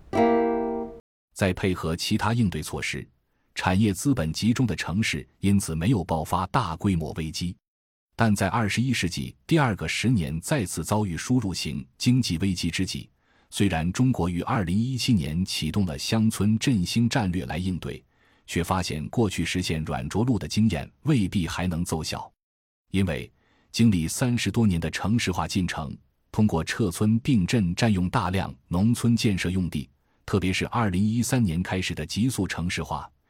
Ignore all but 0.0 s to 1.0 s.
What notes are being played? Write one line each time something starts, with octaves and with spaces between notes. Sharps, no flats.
A#3 E4 G4